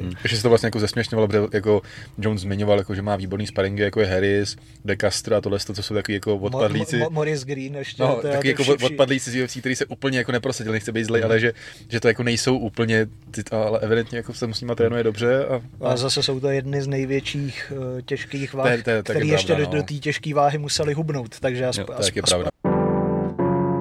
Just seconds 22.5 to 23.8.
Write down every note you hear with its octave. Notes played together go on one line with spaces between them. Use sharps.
F2 D3 G3 B3
F#2 C#3 F3